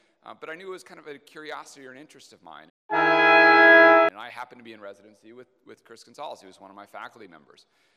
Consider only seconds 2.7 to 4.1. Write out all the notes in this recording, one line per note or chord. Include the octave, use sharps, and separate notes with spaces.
D#3 E4 G#4 E5 G#5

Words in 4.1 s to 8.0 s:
And I happened to be in residency with, with Chris Gonzalez, who was one of my faculty members.